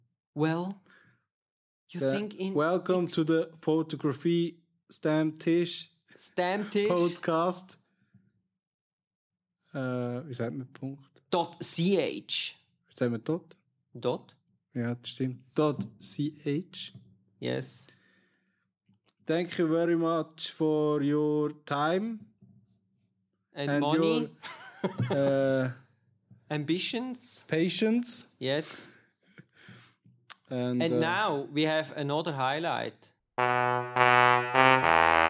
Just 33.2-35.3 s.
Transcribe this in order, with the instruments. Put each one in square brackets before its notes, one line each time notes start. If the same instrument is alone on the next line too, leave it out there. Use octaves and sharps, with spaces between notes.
[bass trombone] B2
B2
C3
E2